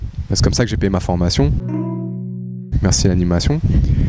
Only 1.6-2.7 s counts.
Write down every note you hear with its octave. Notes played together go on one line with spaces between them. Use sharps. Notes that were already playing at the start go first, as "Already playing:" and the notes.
Already playing: B2 F#3
D#4
E4